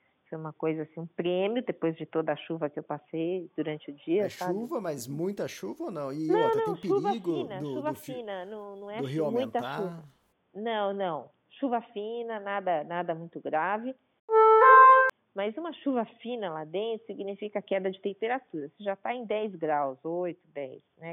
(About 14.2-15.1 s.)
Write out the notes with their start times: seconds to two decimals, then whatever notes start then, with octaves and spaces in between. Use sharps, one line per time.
14.31 A4
14.62 C5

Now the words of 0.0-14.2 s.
foi uma coisa assim, um prêmio depois de toda a chuva que eu passei durante o dia. É sabe? chuva, mas muita chuva ou não? E não, outra, não, tem perigo fina, do, chuva do, fina, não, não é do rio muita aumentar? chuva. Não, não, chuva fina, nada, nada muito grave.